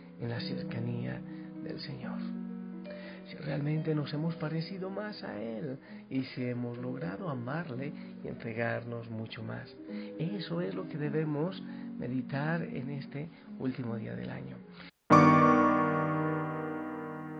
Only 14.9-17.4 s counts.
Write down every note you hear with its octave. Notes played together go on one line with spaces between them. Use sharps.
G2 D#3 B3 D5 C#6 D6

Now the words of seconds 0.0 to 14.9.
en la cercanía del Señor. Si realmente nos hemos parecido más a Él y si hemos logrado amarle y entregarnos mucho más. Eso es lo que debemos meditar en este último día del año.